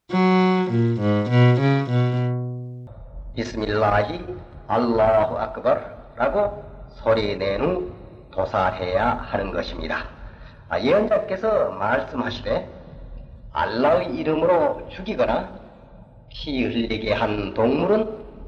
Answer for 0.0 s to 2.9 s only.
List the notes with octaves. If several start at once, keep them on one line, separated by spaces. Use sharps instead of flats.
F#3
A#2
G#2
B2
C#3
B2